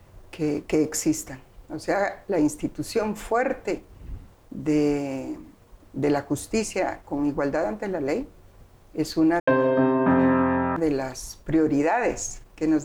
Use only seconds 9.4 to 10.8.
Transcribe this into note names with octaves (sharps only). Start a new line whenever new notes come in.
C3 C5
C3
F2